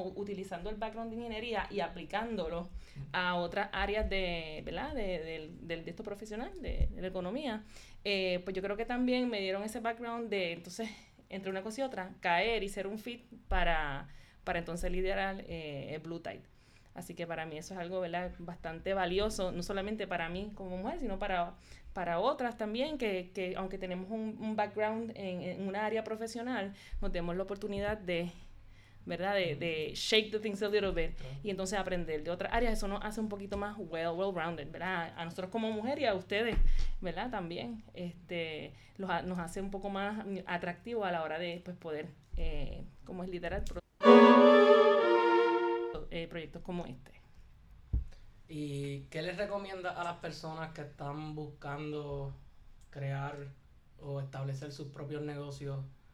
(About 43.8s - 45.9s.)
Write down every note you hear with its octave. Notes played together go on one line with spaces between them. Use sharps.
A#3 B3 G#4 B4 C#5 D5
G#4 A4 D5
F4 A#4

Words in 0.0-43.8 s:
utilizando el background de ingeniería y aplicándolo a otras áreas de, ¿verdad? De, de, de esto profesional, de, la economía, eh, pues yo creo que también me dieron ese background de, entonces, entre una cosa y otra, caer y ser un fit para, para entonces liderar eh, el Blue Tide. Así que para mí eso es algo ¿verdad? bastante valioso, no solamente para mí como mujer, sino para, para otras también, que, que aunque tenemos un, un background en, en una área profesional, nos demos la oportunidad de, ¿verdad? De, de, shake the things a little bit y entonces aprender de otras áreas. Eso nos hace un poquito más well, well rounded, ¿verdad? A nosotros como mujer y a ustedes, ¿verdad? También este, los, nos hace un poco más atractivo a la hora de pues, poder, eh, como es liderar